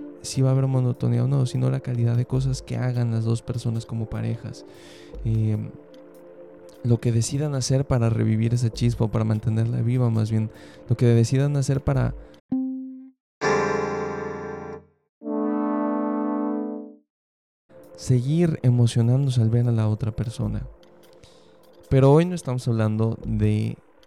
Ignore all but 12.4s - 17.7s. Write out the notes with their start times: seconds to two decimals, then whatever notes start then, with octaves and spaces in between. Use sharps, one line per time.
12.52 C4
13.42 F2 D3 F3 G3 G#3
15.24 A3 B3 D4